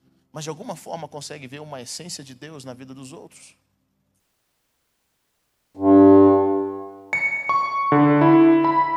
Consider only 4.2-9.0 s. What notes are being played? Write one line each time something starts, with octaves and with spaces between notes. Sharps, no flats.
G2
C#7
C#6
D3
E4
B5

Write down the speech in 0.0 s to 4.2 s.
mas de alguma forma conseguem ver uma essência de Deus na vida dos outros.